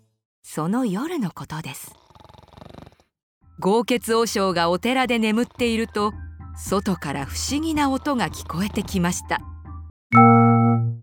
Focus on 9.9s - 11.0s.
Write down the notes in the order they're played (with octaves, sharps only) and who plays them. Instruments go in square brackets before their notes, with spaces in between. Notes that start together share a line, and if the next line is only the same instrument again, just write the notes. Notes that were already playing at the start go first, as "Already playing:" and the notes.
[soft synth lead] A#2 [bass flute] A#3 [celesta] G5 E6 C#7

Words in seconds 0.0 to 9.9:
その夜のことです。豪傑和尚がお寺で眠っていると外から不思議な音が聞こえてきました。